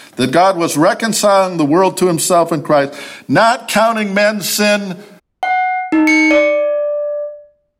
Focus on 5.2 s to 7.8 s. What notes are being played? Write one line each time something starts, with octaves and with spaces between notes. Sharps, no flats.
F#5
D#4
C#7
D5